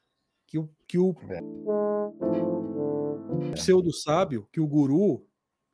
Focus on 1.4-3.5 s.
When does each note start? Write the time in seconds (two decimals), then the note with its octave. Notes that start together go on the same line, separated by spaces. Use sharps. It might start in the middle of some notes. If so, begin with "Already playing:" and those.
Already playing: E3 A3 D4 A4
1.67 G#3
2.20 G#2 E3 F3 A3 C4
2.74 D3
3.29 D3 F3 B3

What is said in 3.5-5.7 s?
pseudo-sábio, que o guru,